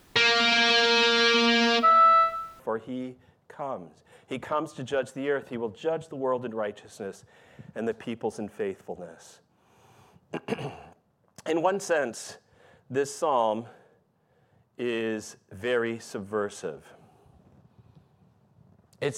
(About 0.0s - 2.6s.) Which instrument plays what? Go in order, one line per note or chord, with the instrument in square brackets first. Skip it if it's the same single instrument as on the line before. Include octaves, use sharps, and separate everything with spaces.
[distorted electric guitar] A#3
[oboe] E5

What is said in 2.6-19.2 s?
for he comes. He comes to judge the earth. He will judge the world in righteousness and the peoples in faithfulness. in one sense, this psalm is very subversive. It's